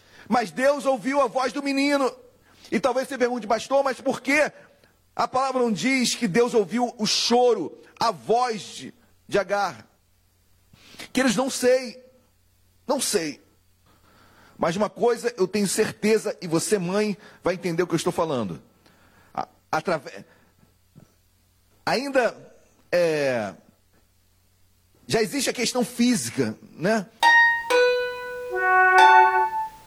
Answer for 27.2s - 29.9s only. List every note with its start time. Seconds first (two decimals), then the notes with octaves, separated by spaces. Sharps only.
27.23 A#5
27.70 B4
28.52 F#4
28.98 A5